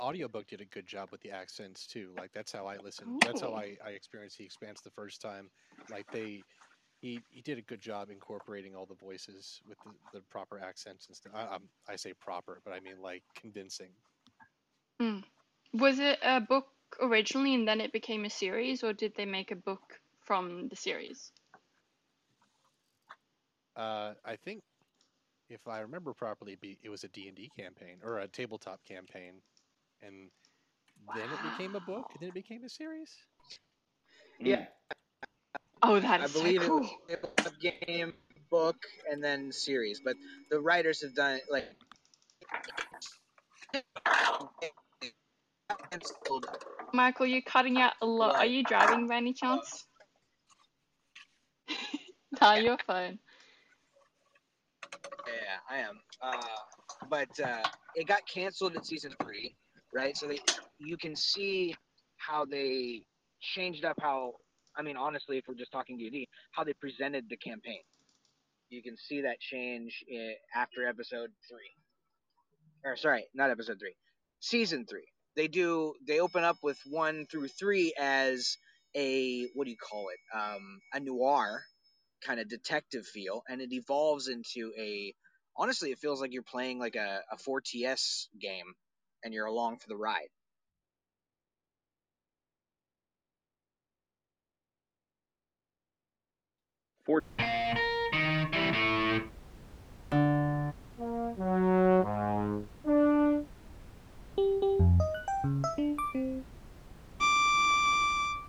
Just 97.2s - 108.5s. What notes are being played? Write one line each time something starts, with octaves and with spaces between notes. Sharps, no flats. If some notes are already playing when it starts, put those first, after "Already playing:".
A#2 F5
A#4
D#3
E3 G3
A2 A3
D3
A#3
F#3
G#2
D4
G4
G4
F2
D#5
F#6
G5
C#3
E5
D4
D6
C4
D6